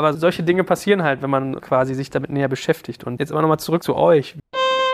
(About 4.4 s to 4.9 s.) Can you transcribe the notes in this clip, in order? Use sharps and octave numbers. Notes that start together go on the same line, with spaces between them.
C5